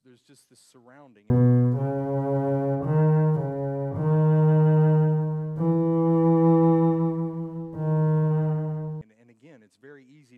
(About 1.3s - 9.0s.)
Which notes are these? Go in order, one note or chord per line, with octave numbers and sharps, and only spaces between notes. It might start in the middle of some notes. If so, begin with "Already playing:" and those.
Already playing: B2
C#3
D#3
C#3
D#3
E3
D#3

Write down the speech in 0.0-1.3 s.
there's just this surrounding.